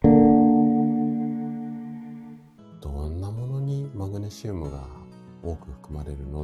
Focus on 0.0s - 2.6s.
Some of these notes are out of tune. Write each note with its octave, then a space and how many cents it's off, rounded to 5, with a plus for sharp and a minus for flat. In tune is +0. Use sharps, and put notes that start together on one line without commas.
D3 +0 A#3 -10